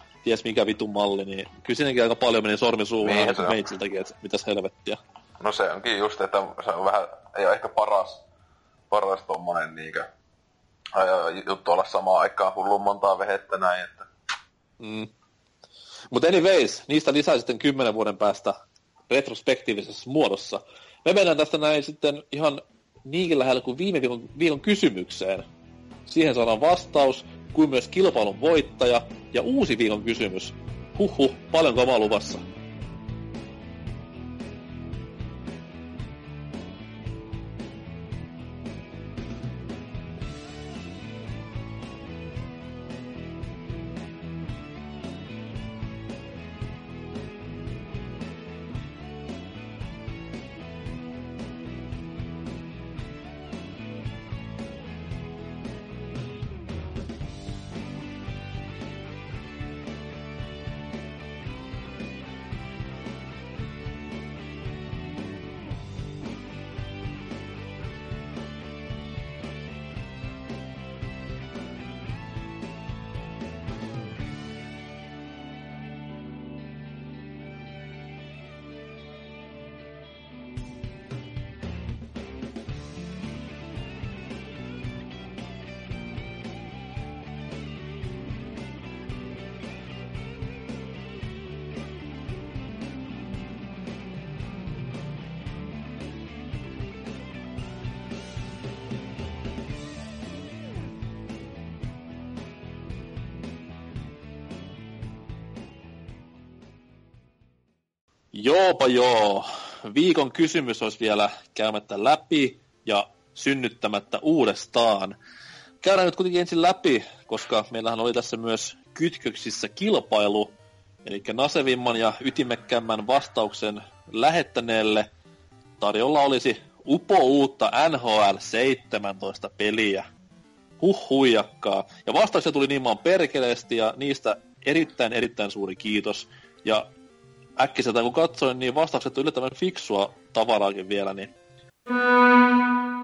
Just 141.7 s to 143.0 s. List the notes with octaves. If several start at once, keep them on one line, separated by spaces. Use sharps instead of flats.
B3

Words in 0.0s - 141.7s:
ties mikä vitun malli, niin kyllä siinäkin aika paljon meni sormi suuhun Niin, niin, meitsiltäkin, että mitäs helvettiä. No se onkin just, että se on vähän, ei ole ehkä paras, paras tommonen niinkö juttu olla samaan aikaan hullun montaa vehettä näin, että Mm. Mutta anyways, niistä lisää sitten kymmenen vuoden päästä retrospektiivisessa muodossa. Me mennään tästä näin sitten ihan niinkin lähellä kuin viime viikon, viikon kysymykseen. Siihen saadaan vastaus, kuin myös kilpailun voittaja ja uusi viikon kysymys. Huhhuh, paljon kamaa luvassa. Joopa joo. Viikon kysymys olisi vielä käymättä läpi ja synnyttämättä uudestaan. Käydään nyt kuitenkin ensin läpi, koska meillähän oli tässä myös kytköksissä kilpailu, eli nasevimman ja ytimekkämmän vastauksen lähettäneelle tarjolla olisi upo uutta NHL 17 peliä. Huh huijakkaa. Ja vastauksia tuli niin maan perkeleesti ja niistä erittäin erittäin suuri kiitos. Ja äkkiseltä kun katsoin, niin vastaukset on yllättävän fiksua tavaraakin vielä, niin